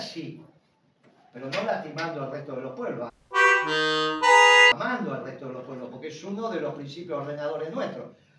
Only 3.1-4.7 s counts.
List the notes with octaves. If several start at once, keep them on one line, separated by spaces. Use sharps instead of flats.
F#4 G4 B4
D#3
G#4 B4 A#5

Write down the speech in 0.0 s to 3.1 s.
sí. Pero no lastimando al resto de los pueblos,